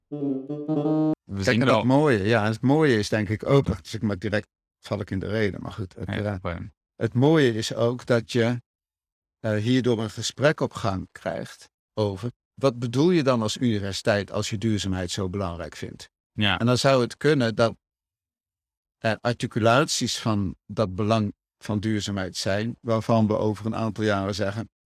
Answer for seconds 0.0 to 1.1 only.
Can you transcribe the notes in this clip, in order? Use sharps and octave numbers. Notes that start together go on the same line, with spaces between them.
D3
C#3
C3
D3
D#3
D3
D#3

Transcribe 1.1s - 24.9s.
we Kijk, zien wel... het mooie, ja, het mooie is denk ik ook, dus ik maar direct val ik in de reden, maar goed. Het, ja, uh, het mooie is ook dat je uh, hierdoor een gesprek op gang krijgt over wat bedoel je dan als universiteit als je duurzaamheid zo belangrijk vindt? Ja. En dan zou het kunnen dat er articulaties van dat belang van duurzaamheid zijn, waarvan we over een aantal jaren zeggen,